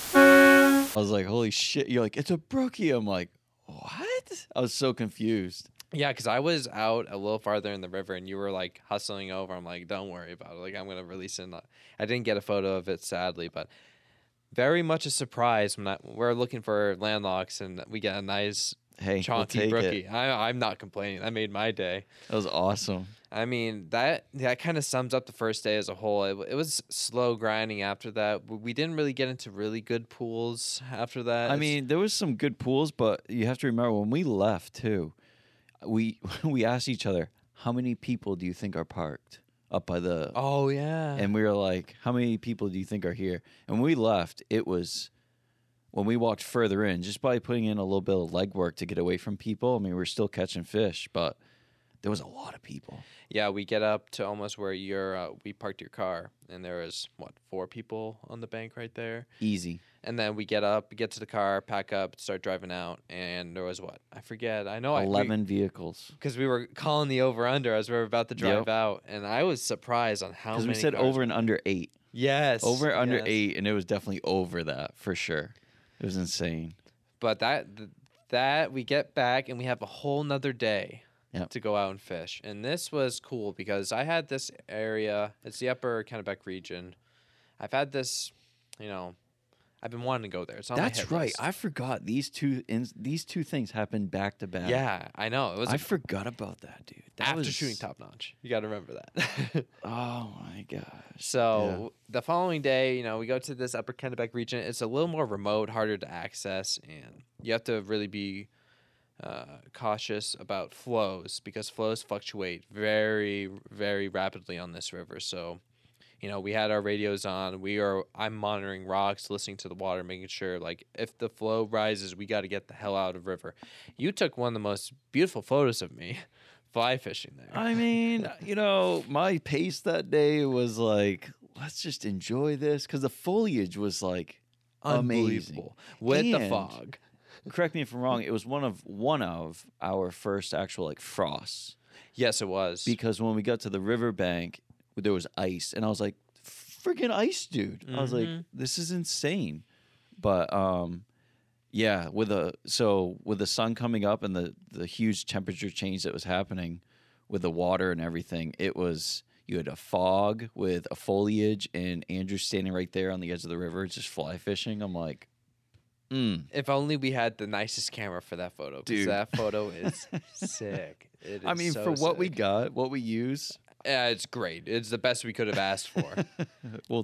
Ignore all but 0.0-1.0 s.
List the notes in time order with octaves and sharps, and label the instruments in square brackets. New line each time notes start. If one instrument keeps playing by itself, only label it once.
[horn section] C#4 [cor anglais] F#4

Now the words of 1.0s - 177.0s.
was like, holy shit. You're like, it's a brookie. I'm like, what? I was so confused. Yeah, because I was out a little farther in the river and you were like hustling over. I'm like, don't worry about it. Like, I'm going to release it. I didn't get a photo of it, sadly, but very much a surprise when I, we're looking for landlocks and we get a nice Hey, we'll brookie. I, I'm not complaining. That made my day. That was awesome. I mean, that that kind of sums up the first day as a whole. It, it was slow grinding after that. We- didn't really get into really good pools after that. I It's- mean, there was some good pools, but you have to remember when we left too, we we asked each other, how many people do you think are parked up by the oh, yeah. and we were like, how many people do you think are here? And when we left, it was when we walked further in, just by putting in a little bit of legwork to get away from people. I mean, we we're still catching fish, but there was a lot of people. Yeah, we get up to almost where you're. Uh, we parked your car, and there was what four people on the bank right there. Easy. And then we get up, get to the car, pack up, start driving out, and there was what I forget. I know I- we- Eleven vehicles. because we were calling the over under as we were about to drive Yep. out, and I was surprised on how Because we said over and under eight. Yes, Over and under yes. eight, and it was definitely over that for sure. It was insane. But that th- that we get back and we have a whole nother day Yep. to go out and fish. And this was cool because I had this area, it's the upper Kennebec region. I've had this, you know, I've been wanting to go there. It's on That's hit right. list. I forgot these two. In, these two things happened back to back. yeah, I know. It was I forgot about that, dude. That after was, shooting top notch. You got to remember that. Oh my gosh. So the following day, you know, we go to this upper Kennebec region. It's a little more remote, harder to access, and you have to really be uh, cautious about flows because flows fluctuate very, very rapidly on this river. So, you know, we had our radios on. We are. I'm monitoring rocks, listening to the water, making sure like if the flow rises, we got to get the hell out of river. You took one of the most beautiful photos of me fly fishing there. I mean, you know, my pace that day was like, let's just enjoy this because the foliage was like amazing Unbelievable with the fog. Correct me if I'm wrong. It was one of one of our first actual like frosts Yes, it was. because when we got to the riverbank, there was ice, and I was like, "Freaking ice, dude!" I was like, "This is insane." But um, yeah, with a so with the sun coming up and the the huge temperature change that was happening with the water and everything, it was you had a fog with a foliage, and Andrew standing right there on the edge of the river just fly fishing. I'm like, mm, If only we had the nicest camera for that photo. Because Dude. that photo is sick. It is I mean, so for what we got, what we use, yeah, it's great. It's the best we could have asked for. we'll